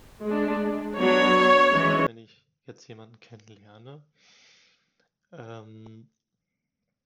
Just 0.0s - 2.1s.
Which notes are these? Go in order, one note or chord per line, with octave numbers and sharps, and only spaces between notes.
G#3 D4
F#3 B3 D4 C#5
E3 G#3 C#4